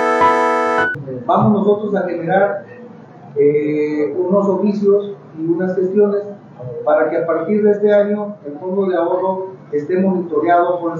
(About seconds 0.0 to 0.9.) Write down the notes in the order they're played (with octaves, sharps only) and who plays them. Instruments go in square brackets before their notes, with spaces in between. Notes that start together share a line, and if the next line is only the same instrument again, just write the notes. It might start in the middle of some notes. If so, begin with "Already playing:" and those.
Already playing: [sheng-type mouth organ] B3 E4 A4
[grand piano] B5
F#6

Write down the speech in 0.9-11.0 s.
vamos nosotros a generar eh, unos oficios y unas gestiones para que a partir de este año el fondo de ahorro esté monitoreado por el